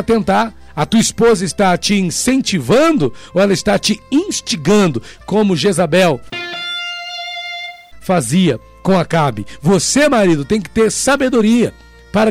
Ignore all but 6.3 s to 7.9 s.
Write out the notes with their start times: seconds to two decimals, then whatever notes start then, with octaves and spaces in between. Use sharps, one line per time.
6.33 F4
6.53 F5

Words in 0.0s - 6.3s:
atentar. A tua esposa está te incentivando ou ela está te instigando, como Jezabel